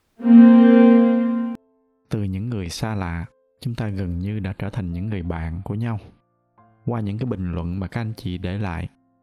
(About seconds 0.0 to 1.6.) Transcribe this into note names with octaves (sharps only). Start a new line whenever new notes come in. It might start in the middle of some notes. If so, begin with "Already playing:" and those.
A#3 C4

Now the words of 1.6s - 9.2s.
Từ những người xa lạ, chúng ta gần như đã trở thành những người bạn của nhau. Qua những cái bình luận mà các anh chị để lại,